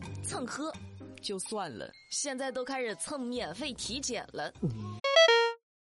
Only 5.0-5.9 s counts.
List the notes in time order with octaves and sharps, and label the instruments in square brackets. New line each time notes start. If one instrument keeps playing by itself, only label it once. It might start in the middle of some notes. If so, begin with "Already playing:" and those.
[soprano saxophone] C#5
E5
A#4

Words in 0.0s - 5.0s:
蹭喝。就算了，现在都开始蹭免费体检了。